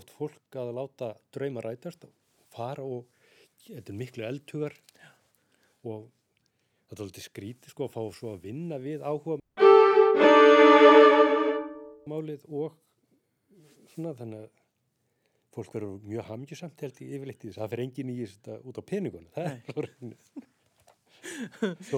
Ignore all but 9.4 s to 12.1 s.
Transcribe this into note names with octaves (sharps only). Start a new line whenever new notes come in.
G4 A4
D4 D#4 A4 D5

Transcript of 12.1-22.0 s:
málið og svona þannig að fólk verður mjög hamgjusamt held í yfirleitt í þess. Það fer enginn í þetta út á peninguna. Það er reynið. Þó